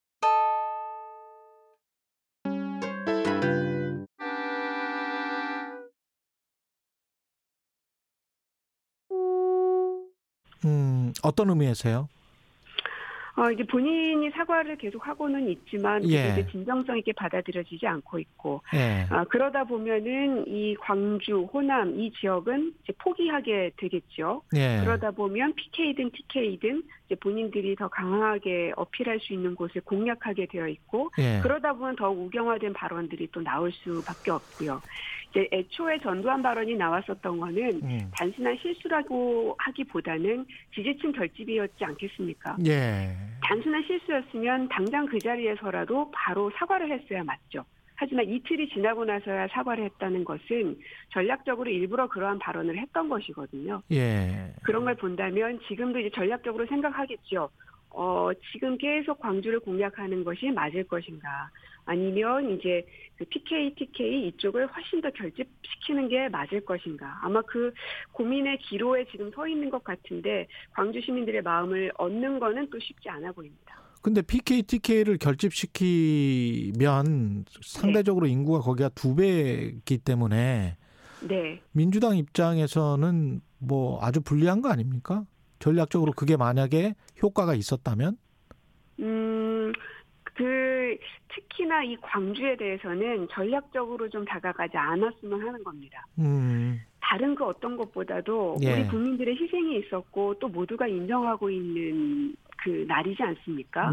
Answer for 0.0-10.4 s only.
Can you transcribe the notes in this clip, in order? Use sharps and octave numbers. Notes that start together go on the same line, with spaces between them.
A4 D#5
G3 C#4
C5 C#5
E4 A4 E5
G2 G#5 B5
C#3 G3 F4 B4 G6
B3 C#4 D4 G4 B4
F#4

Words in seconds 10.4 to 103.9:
음, 어떤 의미에서요? 어, 이제 본인이 사과를 계속 하고는 있지만 예. 이제 진정성 있게 받아들여지지 않고 있고 예. 아, 그러다 보면은 이 광주, 호남 이 지역은 이제 포기하게 되겠죠. 예. 그러다 보면 PK든 TK든 이제 본인들이 더 강하게 어필할 수 있는 곳을 공략하게 되어 있고 예. 그러다 보면 더 우경화된 발언들이 또 나올 수밖에 없고요. 이제 애초에 전두환 발언이 나왔었던 거는 음. 단순한 실수라고 하기보다는 지지층 결집이었지 않겠습니까? 예. 단순한 실수였으면 당장 그 자리에서라도 바로 사과를 했어야 맞죠. 하지만 이틀이 지나고 나서야 사과를 했다는 것은 전략적으로 일부러 그러한 발언을 했던 것이거든요. 예. 그런 걸 본다면 지금도 이제 전략적으로 생각하겠죠. 어, 지금 계속 광주를 공략하는 것이 맞을 것인가. 아니면 이제 그 PK, TK 이쪽을 훨씬 더 결집시키는 게 맞을 것인가. 아마 그 고민의 기로에 지금 서 있는 것 같은데 광주 시민들의 마음을 얻는 거는 또 쉽지 않아 보입니다. 근데 PK, TK를 결집시키면 상대적으로 인구가 거기가 두 배이기 때문에 네. 민주당 입장에서는 뭐 아주 불리한 거 아닙니까? 전략적으로 그게 만약에 효과가 있었다면? 음, 그, 특히나 이 광주에 대해서는 전략적으로 좀 다가가지 않았으면 하는 겁니다. 음, 다른 그 어떤 것보다도 예. 우리 국민들의 희생이 있었고 또 모두가 인정하고 있는 그 날이지 않습니까?